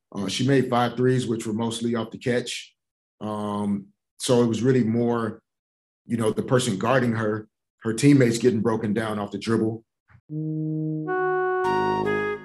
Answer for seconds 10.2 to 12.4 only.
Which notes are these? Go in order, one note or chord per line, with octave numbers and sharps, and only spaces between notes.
D#3
F#4
G#1 A#5
G#4